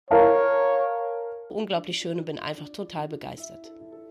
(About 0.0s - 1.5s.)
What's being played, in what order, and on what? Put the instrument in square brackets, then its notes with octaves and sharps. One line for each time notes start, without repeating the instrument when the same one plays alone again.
[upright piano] A#4 F5 A5 [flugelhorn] C#5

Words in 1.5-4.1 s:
unglaublich schön und bin einfach total begeistert.